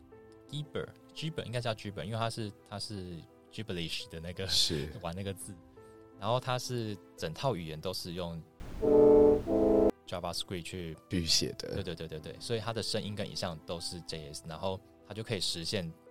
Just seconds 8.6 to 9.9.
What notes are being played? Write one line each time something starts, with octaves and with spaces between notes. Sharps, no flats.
B2 G#3 D4 A4
G#2 G#3 C4 E4 A4